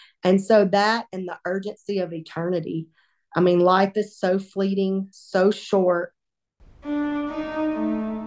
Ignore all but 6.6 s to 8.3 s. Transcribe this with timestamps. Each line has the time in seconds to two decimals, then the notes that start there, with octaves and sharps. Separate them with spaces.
6.84 D4
7.29 D#4
7.73 A3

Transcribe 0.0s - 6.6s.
and so that and the urgency of eternity i mean life is so fleeting so short